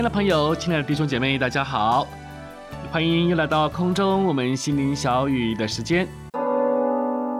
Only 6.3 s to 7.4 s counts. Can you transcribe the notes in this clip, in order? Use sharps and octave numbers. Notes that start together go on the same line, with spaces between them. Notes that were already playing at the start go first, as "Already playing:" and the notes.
B3 C#4 D4 G#4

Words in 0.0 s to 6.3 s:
亲爱的朋友，亲爱的弟兄姐妹，大家好，欢迎又来到空中我们心灵小雨的时间，